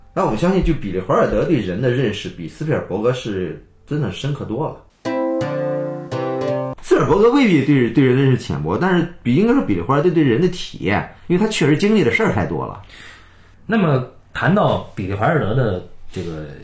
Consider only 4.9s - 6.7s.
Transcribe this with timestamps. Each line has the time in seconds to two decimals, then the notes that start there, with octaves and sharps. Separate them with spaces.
5.05 C4 E4
5.41 D3 F3
6.12 C3 E3
6.41 D3
6.48 C3